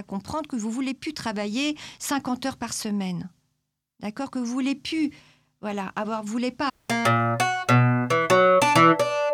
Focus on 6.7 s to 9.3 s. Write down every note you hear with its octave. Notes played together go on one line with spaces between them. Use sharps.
A#3
A#2
F#4
B2
E3
F#3
D4
E3
D4